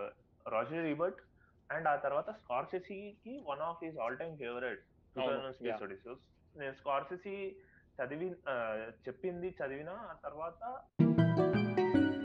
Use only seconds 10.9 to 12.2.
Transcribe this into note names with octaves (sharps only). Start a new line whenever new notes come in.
D#3 E3 G3 A#3 E4
A#2 E3 E4 B5 G6
E4 F#4 D5
A#2 G#3 G6 D7
F#4 A#5 B6
G2 C#4 D#4 F#6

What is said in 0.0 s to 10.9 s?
Roger Ebert and ఆ తర్వాత స్కార్సెసీకి one of his all time favourite నేను స్కార్సెసీ చదివి చెప్పింది చదివినా ఆ తర్వాత